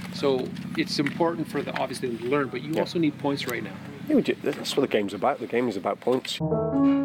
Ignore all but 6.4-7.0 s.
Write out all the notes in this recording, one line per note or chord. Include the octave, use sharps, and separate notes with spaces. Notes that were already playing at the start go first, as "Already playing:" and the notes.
Already playing: E2 D#3
A3
C#4